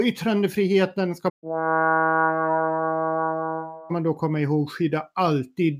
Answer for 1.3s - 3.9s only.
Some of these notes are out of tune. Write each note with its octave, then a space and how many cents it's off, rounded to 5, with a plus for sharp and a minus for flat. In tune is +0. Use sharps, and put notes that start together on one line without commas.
E3 -45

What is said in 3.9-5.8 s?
man då komma ihåg skyddar alltid